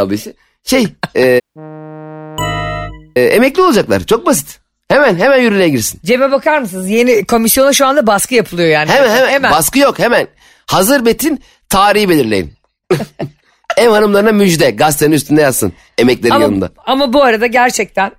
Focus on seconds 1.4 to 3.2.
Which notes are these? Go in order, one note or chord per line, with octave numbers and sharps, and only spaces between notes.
D#3
G#1 D#5 F5 B5 E6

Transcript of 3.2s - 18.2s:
emekli olacaklar çok basit. Hemen hemen yürürlüğe girsin. Cem'e bakar mısınız? Yeni komisyona şu anda baskı yapılıyor yani. Hemen hemen, baskı yok hemen. Hazır metin tarihi belirleyin. Ev hanımlarına müjde gazetenin üstünde yazsın emeklerin ama, yanında. ama bu arada gerçekten